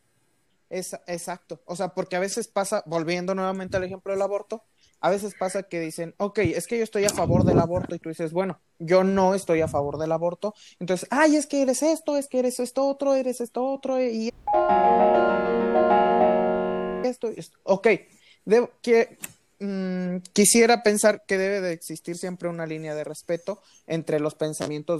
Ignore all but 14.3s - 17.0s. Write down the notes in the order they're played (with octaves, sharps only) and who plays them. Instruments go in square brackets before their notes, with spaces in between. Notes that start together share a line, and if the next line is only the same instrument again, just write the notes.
[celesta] G#5
[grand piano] F4 [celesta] D#5 F#5
[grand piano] F#3 [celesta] F5 G#5
[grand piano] A#3 [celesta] F5 G#5
[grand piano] F#3 [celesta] D#5 F#5
[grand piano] F4 [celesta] D5 F5
[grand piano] F#3
A#3
F#3
[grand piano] F4 [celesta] D#5 F#5
[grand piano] F#3 [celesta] F5 G#5
[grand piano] A#3
[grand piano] F#3 [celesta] D#5 F#5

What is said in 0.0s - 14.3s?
Es, exacto. O sea, porque a veces pasa, volviendo nuevamente al ejemplo del aborto, a veces pasa que dicen, ok, es que yo estoy a favor del aborto y tú dices, bueno, yo no estoy a favor del aborto. Entonces, ay, es que eres esto, es que eres esto otro, eres esto otro y